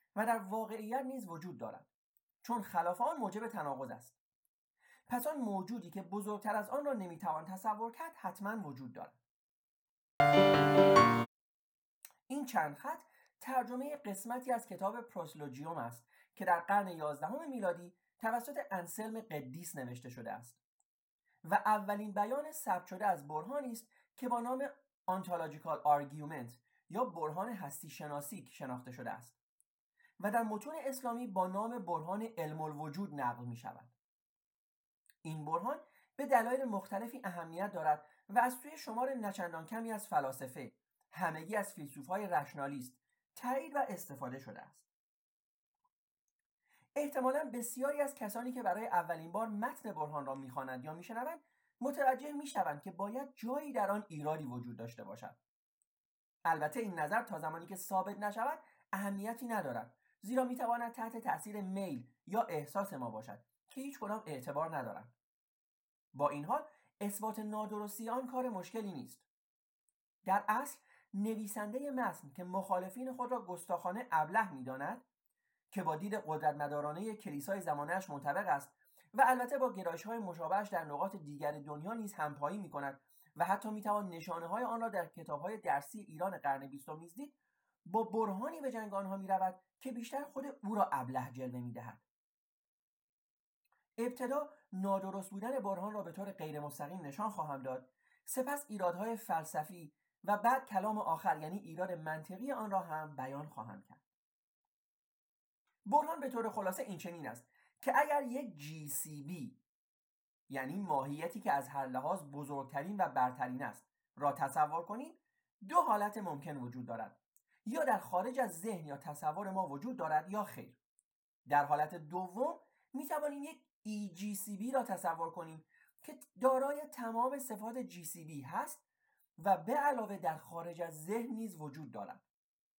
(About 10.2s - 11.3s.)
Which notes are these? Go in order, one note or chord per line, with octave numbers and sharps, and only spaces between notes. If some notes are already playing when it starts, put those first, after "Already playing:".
Already playing: D3 F5
G3 D4
D3
G3 D4
A#2 C#6